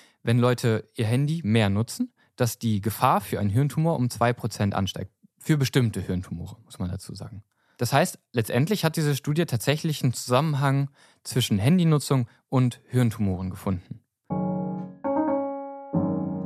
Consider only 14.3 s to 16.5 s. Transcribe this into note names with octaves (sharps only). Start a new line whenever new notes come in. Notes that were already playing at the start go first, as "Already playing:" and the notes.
Already playing: F#1 F#2 D#3 C#4
C#4
D#4
C#4
G#1 F#2 D#3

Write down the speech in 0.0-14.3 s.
wenn Leute ihr Handy mehr nutzen, dass die Gefahr für einen Hirntumor um 2% ansteigt. Für bestimmte Hirntumore, muss man dazu sagen. Das heißt, letztendlich hat diese Studie tatsächlich einen Zusammenhang zwischen Handynutzung und Hirntumoren gefunden.